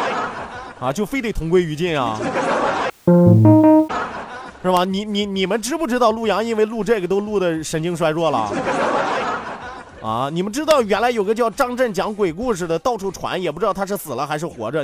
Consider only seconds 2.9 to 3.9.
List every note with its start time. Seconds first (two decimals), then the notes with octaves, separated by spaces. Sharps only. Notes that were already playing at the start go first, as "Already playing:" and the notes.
3.08 F3
3.26 A2
3.45 D#4
3.64 D#4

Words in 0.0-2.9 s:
啊，就非得同归于尽啊，